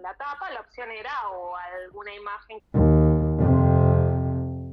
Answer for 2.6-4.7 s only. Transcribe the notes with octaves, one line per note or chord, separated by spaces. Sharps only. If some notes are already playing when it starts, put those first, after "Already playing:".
D#2
F2 C3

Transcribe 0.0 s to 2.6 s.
la tapa. La opción era o alguna imagen